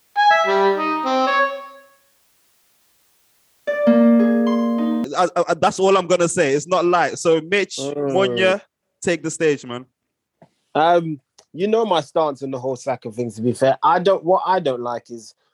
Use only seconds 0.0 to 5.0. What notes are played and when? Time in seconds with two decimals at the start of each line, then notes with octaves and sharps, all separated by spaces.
0.18 G#5
0.31 E5
0.46 G3
0.75 D#4
1.05 C4
1.27 C#5
3.67 D5
3.87 A#3
4.19 G#4
4.47 C6
4.78 D#4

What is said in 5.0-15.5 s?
I- I- that's all I'm gonna say. It's not light. So Mitch, Uh. Monya, take the stage, man. Um, you know my stance on the whole Saka thing. To be fair, I don't. What I don't like is